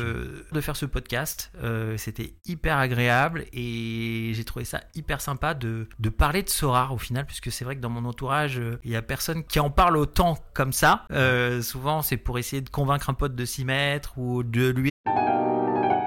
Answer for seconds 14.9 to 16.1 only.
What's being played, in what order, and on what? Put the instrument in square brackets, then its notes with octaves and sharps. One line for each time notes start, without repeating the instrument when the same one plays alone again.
[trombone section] B2 G3 A#3 D#4 G4 [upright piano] G5 A5
[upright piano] F#5 G#5
F5 G5
A5
G#5
G5
F#5 G#5